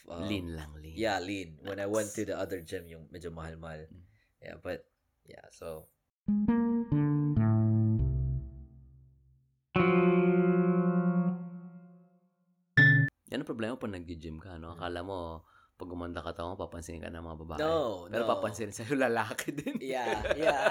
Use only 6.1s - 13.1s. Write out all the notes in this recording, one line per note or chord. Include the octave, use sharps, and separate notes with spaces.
G#3
A#3
D3
A2
C2
F3 F#3
B2 D3 C#4 A6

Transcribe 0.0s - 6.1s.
Um, lean lang, lean. Yeah, lean. When I went to the other gym, yung medyo mahal-mahal. Mm. Yeah, but yeah, so